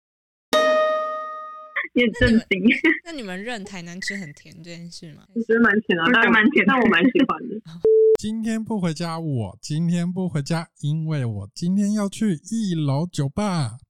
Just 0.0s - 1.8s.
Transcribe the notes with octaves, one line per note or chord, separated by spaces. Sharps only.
D#5